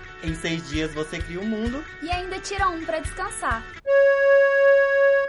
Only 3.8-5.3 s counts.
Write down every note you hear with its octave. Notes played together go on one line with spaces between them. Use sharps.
C#5